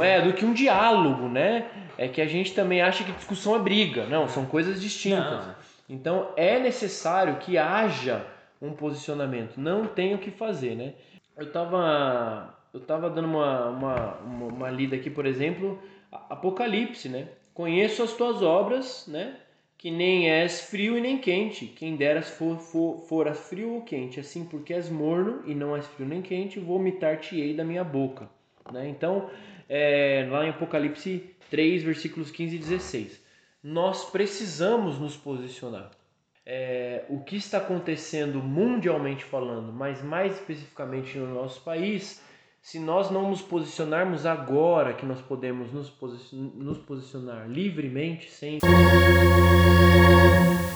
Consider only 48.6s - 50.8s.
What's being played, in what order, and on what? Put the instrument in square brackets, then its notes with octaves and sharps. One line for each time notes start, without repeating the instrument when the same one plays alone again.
[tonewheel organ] F2 F3 C#5 A#5 C#6 G#6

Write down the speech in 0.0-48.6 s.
é do que um diálogo, né? É que a gente também acha que discussão é briga. Não, são coisas distintas. Não. Então é necessário que haja um posicionamento. Não tem o que fazer, né? Eu tava, eu tava dando uma, uma, uma, uma lida aqui, por exemplo, Apocalipse, né? Conheço as tuas obras, né? Que nem és frio e nem quente. Quem deras for, for, foras frio ou quente. Assim, porque és morno e não és frio nem quente, vomitar-te-ei da minha boca. Né? Então, é, lá em Apocalipse 3, versículos 15 e 16. Nós precisamos nos posicionar. É, o que está acontecendo mundialmente falando, mas mais especificamente no nosso país, se nós não nos posicionarmos agora, que nós podemos nos, posi- nos posicionar livremente, sem